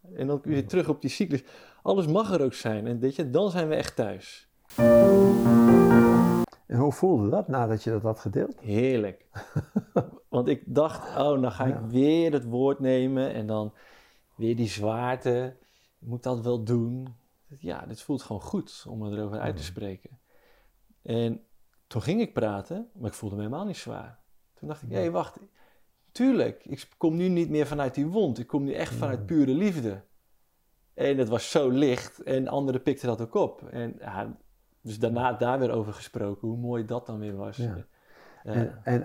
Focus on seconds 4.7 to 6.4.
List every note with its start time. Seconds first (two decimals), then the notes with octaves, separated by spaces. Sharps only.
4.78 A#2 D5
5.01 G3
5.23 A#2
5.45 A#2
5.68 F3 G4
5.90 A#2 A#4
6.13 F3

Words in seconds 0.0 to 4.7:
En dan weer terug op die cyclus. Alles mag er ook zijn. En weet je, dan zijn we echt thuis.